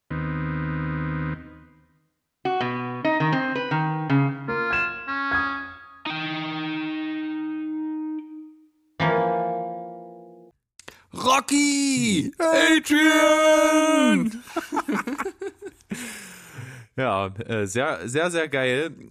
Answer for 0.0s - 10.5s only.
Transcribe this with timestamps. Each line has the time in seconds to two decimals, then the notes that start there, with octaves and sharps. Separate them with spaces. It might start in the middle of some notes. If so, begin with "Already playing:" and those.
0.11 D#2 D#3 B3 C4
2.45 F#4
2.61 B2
3.05 D#4
3.20 D#3
3.32 C4
3.55 B4
3.71 D#3
4.10 C#3
4.48 A#3 F4
4.71 G#6 E7
5.08 C#4
5.31 D#6 G#6
6.06 D#4 G5
9.00 E3 F3 A#3